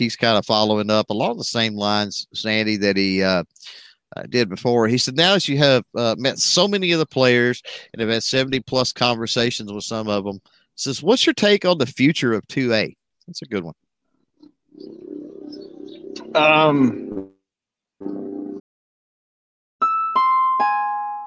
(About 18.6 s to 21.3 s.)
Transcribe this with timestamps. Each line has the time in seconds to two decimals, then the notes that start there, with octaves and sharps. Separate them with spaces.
19.82 E6
20.16 C6
20.60 G#5